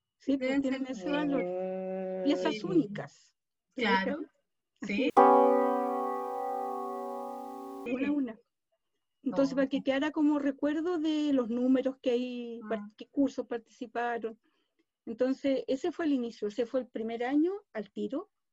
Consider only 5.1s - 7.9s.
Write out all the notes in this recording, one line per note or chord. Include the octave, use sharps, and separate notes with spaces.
B3 C#4 G4